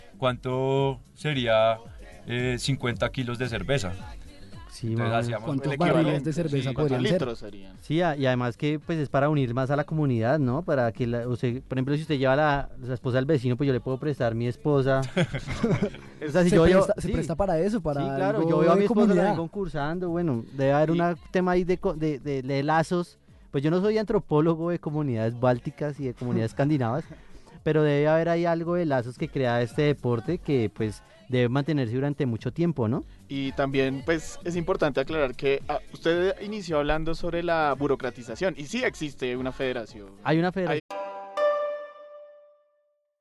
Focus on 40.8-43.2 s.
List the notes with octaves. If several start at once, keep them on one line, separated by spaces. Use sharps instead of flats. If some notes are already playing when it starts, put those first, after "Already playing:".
G3
D5